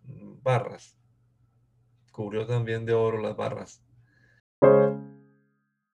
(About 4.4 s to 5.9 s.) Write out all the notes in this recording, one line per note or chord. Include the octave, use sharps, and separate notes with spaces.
C#3 G#3 C#4 G#4 C5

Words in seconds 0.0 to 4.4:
barras cubrió también de oro las barras